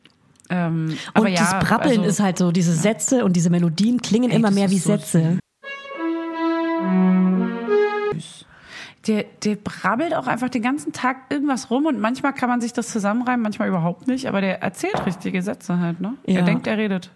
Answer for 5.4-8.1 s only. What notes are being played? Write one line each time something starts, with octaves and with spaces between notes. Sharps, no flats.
C#5
E4
E4
F#3
A#3
G#4